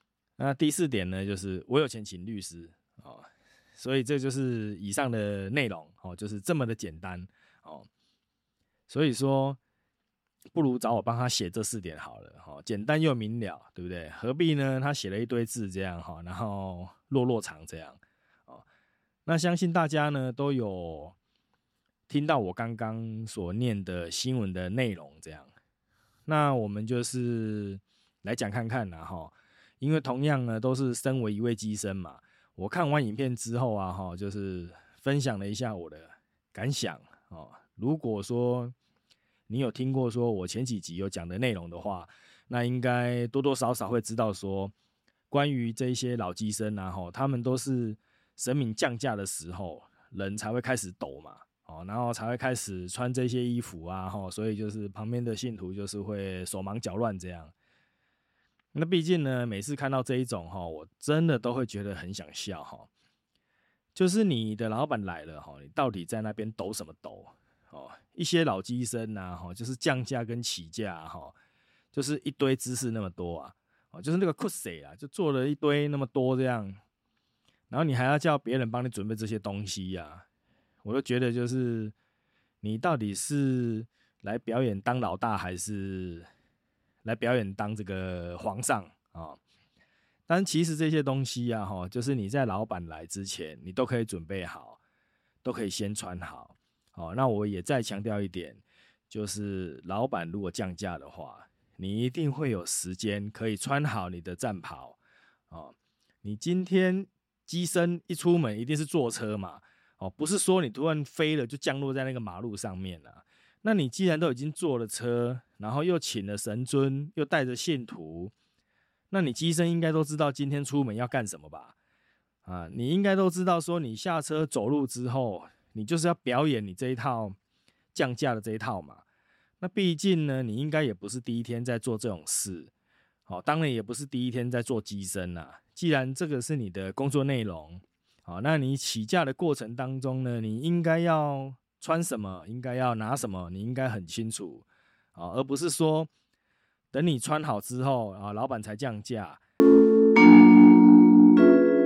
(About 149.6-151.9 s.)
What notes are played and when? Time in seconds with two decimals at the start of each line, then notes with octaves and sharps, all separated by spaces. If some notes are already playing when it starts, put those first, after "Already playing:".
Already playing: A3 C#4 F4 A4
150.16 F#3 A#3 D4 F4
151.37 C#4 F4 G#4 B4 E5